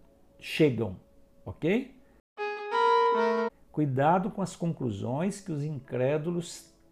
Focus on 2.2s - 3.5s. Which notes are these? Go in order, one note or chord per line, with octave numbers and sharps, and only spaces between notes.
G#4
A#4 B5
A3 A#4